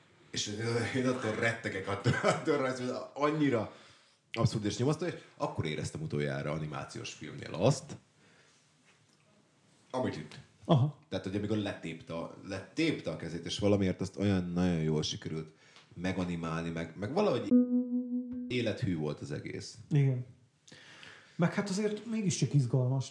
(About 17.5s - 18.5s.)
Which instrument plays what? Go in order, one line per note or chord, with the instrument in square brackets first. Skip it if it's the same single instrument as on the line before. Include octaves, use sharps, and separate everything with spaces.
[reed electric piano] B3